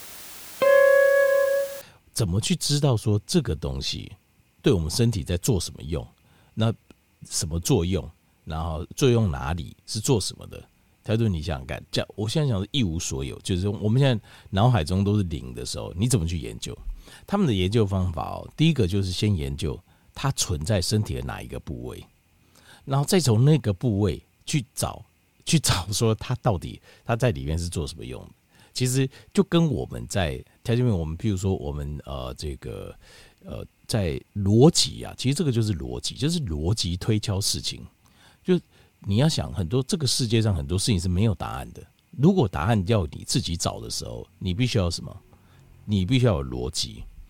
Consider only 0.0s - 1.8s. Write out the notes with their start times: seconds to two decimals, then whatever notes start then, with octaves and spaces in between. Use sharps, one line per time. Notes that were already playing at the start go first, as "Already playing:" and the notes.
0.62 C5 C#5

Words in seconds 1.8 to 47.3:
怎么去知道说这个东西对我们身体在做什么用？那什么作用？然后作用哪里？是做什么的？他说：“你想想看，这我现在想是一无所有，就是我们现在脑海中都是零的时候，你怎么去研究？他们的研究方法哦，第一个就是先研究。”它存在身体的哪一个部位，然后再从那个部位去找，去找说它到底它在里面是做什么用。其实就跟我们在条件面，我们譬如说我们呃这个呃在逻辑啊，其实这个就是逻辑，就是逻辑推敲事情。就你要想很多这个世界上很多事情是没有答案的。如果答案要你自己找的时候，你必须要什么？你必须要有逻辑。